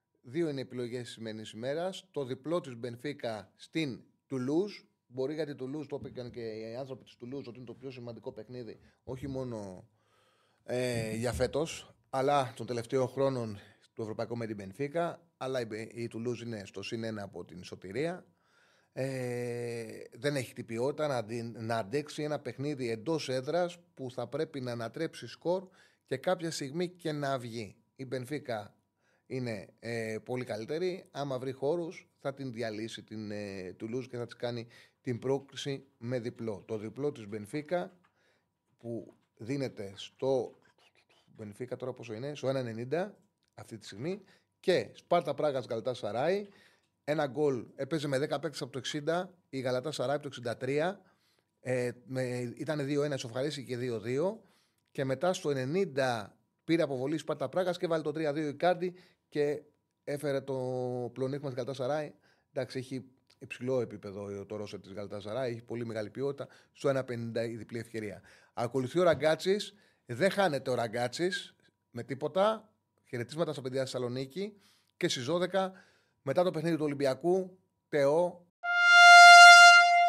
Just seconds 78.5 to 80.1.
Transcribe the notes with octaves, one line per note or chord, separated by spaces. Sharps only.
F5